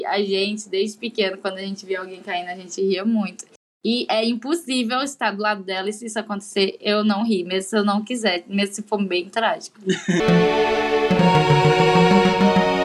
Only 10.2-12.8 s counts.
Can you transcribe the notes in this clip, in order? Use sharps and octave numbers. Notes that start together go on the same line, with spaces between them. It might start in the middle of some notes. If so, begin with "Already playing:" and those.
Already playing: A3 D4 F#4 A4
F3
F#3
F3 F#4 A#4 C#5
D#3
D3
D#3
E3
F3
G3
F#3
G3 C#4 F#4 A#4 D#5
F#3